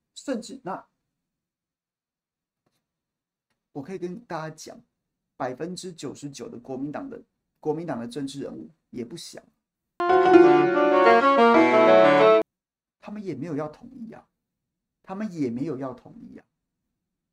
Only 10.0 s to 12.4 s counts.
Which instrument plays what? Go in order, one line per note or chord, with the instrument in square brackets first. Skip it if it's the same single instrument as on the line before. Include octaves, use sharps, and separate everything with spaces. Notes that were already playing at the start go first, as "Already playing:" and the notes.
Already playing: [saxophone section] F4
[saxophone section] F3 [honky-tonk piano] F#4
[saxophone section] F3 [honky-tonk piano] F#4
[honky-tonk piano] F4
[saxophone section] D3
F#3
D4
F#3
A#3
C#4
A#3
[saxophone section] B2 [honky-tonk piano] E4
[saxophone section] A3
F#3
D3
A3